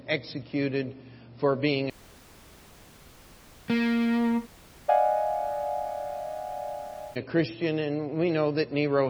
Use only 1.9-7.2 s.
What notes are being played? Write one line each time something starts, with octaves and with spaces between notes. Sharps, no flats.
A#3
D5 D#5 F5 F#5 G#5